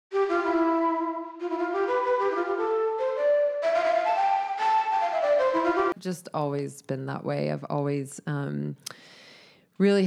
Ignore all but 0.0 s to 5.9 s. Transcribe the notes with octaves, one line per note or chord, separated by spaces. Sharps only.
G4
F4
E4
F4
E4
F4
G4
B4
B4
G4
E4
F4
G4
A4
C5
D5
E5
F5
E5
F5
A5
G5
A5
G5
F5
E5
D5
C5
E4
F4
G4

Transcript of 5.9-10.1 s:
just always been that way. I've always um, really